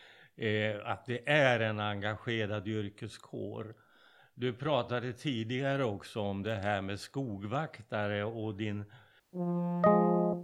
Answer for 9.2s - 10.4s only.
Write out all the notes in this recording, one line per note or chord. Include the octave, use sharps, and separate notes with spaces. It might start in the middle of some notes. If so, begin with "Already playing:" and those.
F3
G#3 D#5